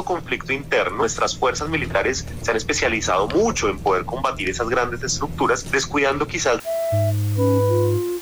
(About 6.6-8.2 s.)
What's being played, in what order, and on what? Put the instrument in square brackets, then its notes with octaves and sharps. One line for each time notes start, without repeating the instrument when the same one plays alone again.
[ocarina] E5
[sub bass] G#2
[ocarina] C#4 [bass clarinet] B4
[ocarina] F4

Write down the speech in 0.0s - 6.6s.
conflicto interno, nuestras fuerzas militares se han especializado mucho en poder combatir esas grandes estructuras, descuidando quizás